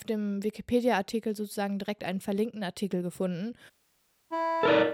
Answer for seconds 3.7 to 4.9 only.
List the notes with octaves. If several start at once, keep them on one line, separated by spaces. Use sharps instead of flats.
E4
A4 A#4 D5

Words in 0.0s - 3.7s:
dem Wikipedia-Artikel sozusagen direkt einen verlinkten Artikel gefunden